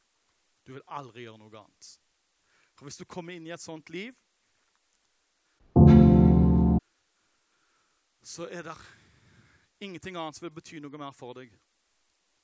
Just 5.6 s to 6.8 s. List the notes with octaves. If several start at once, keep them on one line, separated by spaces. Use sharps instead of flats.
D2 C3 F3